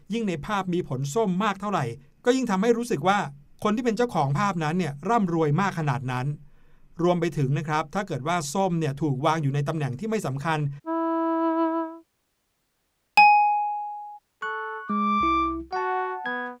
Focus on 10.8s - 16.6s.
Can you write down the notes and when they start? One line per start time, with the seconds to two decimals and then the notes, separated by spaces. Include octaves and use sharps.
10.87 E4
13.17 G#5
14.42 A4 C#6 F#6
14.90 G#3 D6
15.20 C2 E4
15.73 F#4 F#5 A5
16.26 B3 G#6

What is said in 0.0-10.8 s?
ยิ่งในภาพมีผลส้มมากเท่าไหร่ก็ยิ่งทำให้รู้สึกว่าคนที่เป็นเจ้าของภาพนั้นเนี่ยร่ำรวยมากขนาดนั้นรวมไปถึงนะครับ ถ้าเกิดว่าส้มเนี่ยถูกวางอยู่ในตำแหน่งที่ไม่สำคัญ